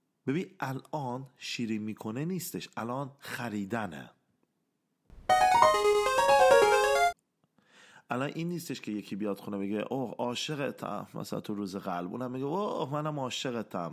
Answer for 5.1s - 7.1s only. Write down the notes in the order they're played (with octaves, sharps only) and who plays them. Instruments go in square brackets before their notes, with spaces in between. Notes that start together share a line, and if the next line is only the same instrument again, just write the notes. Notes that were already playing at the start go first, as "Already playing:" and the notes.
[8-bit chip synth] D#5 [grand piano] F#5
[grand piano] F#5 [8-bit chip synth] G#5
[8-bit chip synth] F#5 [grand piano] A#5
[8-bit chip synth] D#5 [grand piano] C6
[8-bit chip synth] G#4
G#4
G#4
C5
[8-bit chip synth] C#5 [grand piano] A#5
[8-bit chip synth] C#5 [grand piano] G#5
[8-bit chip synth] C5 [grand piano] F#5
[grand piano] A#4 [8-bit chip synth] C#5
[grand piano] G#4 [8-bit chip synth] A#4
[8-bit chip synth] C5
C#5
F5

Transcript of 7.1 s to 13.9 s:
الان این نیستش که یکی بیاد خونه بگه اوه عاشقتم. مثلا تو روز قلب اونم میگه اوه منم عاشقتم.